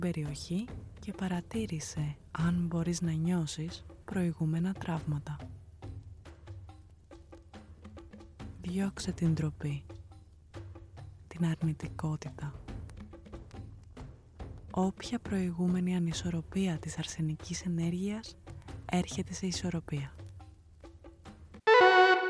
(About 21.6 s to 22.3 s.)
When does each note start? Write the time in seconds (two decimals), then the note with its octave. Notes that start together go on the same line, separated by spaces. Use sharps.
21.67 A4
21.74 B4
21.81 F#4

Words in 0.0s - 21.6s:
περιοχή και παρατήρησε αν μπορείς να νιώσεις προηγούμενα τραύματα. Διώξε την τροπή, την αρνητικότητα. Όποια προηγούμενη ανισορροπία της αρσενικής ενέργειας έρχεται σε ισορροπία.